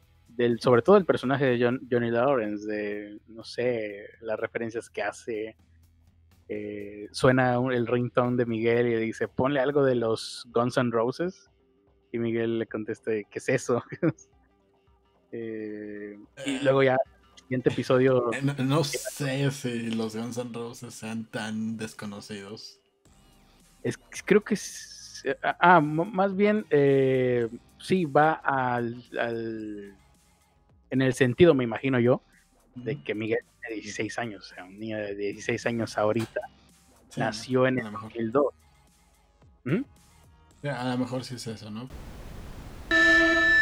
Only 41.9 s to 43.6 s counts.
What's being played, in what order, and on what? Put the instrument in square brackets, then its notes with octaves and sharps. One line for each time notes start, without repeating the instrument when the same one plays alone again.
[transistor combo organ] E4 [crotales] A6